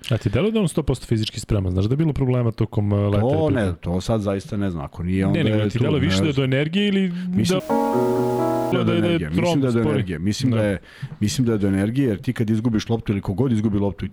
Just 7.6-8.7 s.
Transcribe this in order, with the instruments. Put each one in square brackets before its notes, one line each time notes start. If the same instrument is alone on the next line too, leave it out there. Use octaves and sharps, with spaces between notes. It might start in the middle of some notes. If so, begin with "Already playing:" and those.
Already playing: [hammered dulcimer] D#4
[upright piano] A#3 [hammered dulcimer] C#4
[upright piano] B2
B2
E4